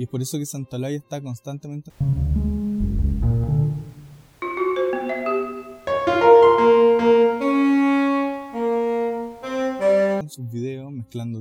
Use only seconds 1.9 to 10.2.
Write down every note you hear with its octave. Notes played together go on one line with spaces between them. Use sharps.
C#3
D2
G#3
F#1
C#2
A#2
D3
F4
F#4
C5
B3
E5
G4
C#5
F4
A#4
C6
A#3
A#3
C#4
A#3
C4
G3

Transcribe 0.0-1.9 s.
es por eso que Santalaya está constantemente